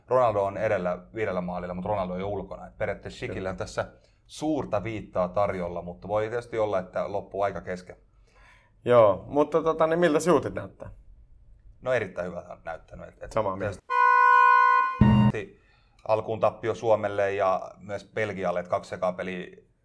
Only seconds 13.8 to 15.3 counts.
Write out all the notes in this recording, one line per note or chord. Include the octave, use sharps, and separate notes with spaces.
B4 C6
B2 G#3 A3 A#5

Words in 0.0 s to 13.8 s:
Ronaldo on edellä viidellä maalilla, mutta Ronaldo on jo ulkona. Et periaatteessa Chicillä on tässä suurta viittaa tarjolla, mutta voi tietysti olla, että loppuu aika kesken. Joo, mutta tota, niin miltä siutit näyttää? No erittäin hyvältä on näyttänyt. Et, et Samaa mieltä.